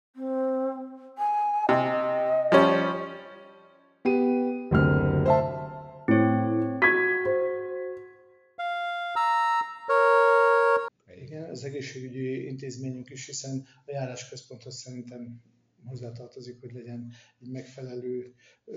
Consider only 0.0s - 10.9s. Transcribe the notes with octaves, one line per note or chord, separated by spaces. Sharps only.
C4
G#5
C3 D#5
F3 G3 C#4
B3 G4 D#7
F#1 D2 C3 F6
C5 E5 A5
A2 C4 C#5
F#4 G#6 B6
C5
F5
A#5 E6
A#4 C#5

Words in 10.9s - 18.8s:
Igen, az egészségügyi intézményünk is, hiszen a járásközponthoz szerintem hozzátartozik, hogy legyen egy megfelelő